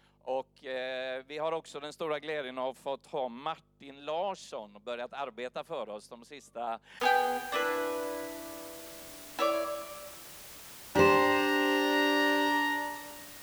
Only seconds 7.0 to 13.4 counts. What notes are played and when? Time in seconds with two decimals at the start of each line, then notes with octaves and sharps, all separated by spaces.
7.01 B3 G#4 G5
7.52 D4 E4 B4
9.39 E4 C#5 D5
10.95 D4 G4 C5 D5 A#5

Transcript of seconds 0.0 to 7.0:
Och eh, vi har också den stora glädjen av att fått ha Martin Larsson och börjat arbeta för oss de sista